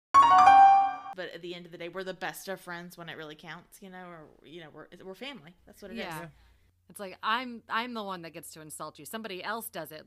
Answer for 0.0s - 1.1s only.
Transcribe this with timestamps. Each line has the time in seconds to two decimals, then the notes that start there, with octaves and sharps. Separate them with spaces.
0.14 C#6
0.22 A#5
0.30 F#5
0.38 D6
0.46 G5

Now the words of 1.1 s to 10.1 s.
but at the end of the day, we're the best of friends when it really counts, you know, or you know, we're we're family. That's what it is. yeah it's like i'm i'm the one that gets to insult you somebody else does it